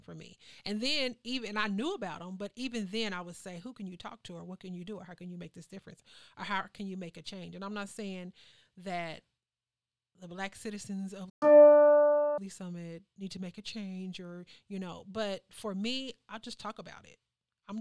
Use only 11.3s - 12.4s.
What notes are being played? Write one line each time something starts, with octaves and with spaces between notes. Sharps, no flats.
D4